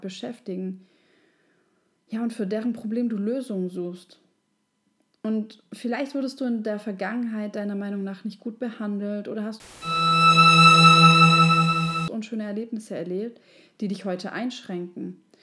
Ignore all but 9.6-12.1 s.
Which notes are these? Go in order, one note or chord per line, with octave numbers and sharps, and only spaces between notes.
E3 E6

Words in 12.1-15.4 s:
unschöne Erlebnisse erlebt, die dich heute einschränken.